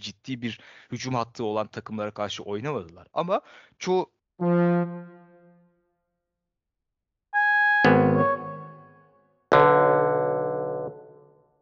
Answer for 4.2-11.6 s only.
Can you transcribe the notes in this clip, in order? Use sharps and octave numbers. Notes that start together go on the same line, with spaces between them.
F3
G#5
G#1 B3
C#5
B1 D3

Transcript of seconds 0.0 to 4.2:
ciddi bir hücum hattı olan takımlara karşı oynamadılar. Ama çoğu